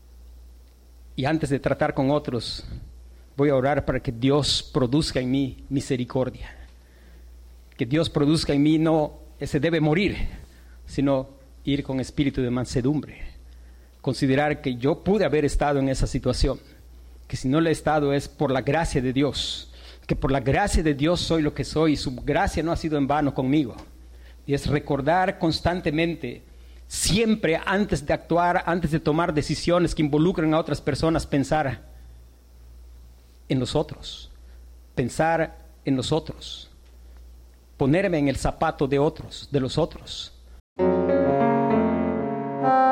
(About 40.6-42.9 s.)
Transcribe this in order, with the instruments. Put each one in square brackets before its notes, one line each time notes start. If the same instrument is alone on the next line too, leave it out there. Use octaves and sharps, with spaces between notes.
[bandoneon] F2 [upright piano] F#3
[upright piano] C#4
[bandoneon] C#3
[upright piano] A#3
[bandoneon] F2 [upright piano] A3
[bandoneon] C#3
C4